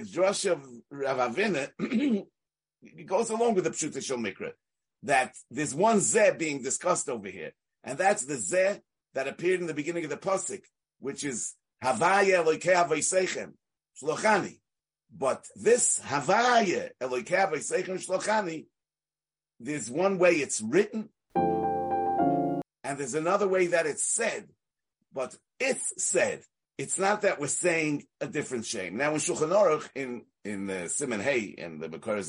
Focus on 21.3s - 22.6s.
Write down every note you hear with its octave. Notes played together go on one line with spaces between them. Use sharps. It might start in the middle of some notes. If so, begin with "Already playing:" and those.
F2 D3 A3 E4 G5
G5
G5
G5
D3 F3 C#4 E4 F5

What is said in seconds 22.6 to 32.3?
and there's another way that it's said. But it's said. It's not that we're saying a different shame. Now in Shulchan Aruch, in, in the Simon Hay, and the Bekoras